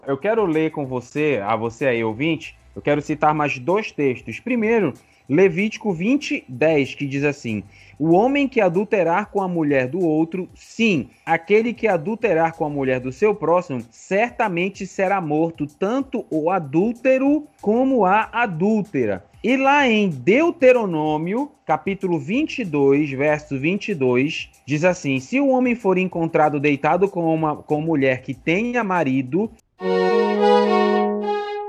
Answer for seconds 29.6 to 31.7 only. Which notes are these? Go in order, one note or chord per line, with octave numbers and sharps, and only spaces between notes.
F#3 F#4 A#4
G#3
G#4 B4
F#4 A#4
G#4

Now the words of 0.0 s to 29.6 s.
eu quero ler com você, a você aí, ouvinte, eu quero citar mais dois textos. Primeiro, Levítico 20, 10, que diz assim: O homem que adulterar com a mulher do outro, sim, aquele que adulterar com a mulher do seu próximo, certamente será morto, tanto o adúltero como a adúltera. E lá em Deuteronômio, capítulo 22, verso 22, diz assim: Se o homem for encontrado deitado com uma com mulher que tenha marido,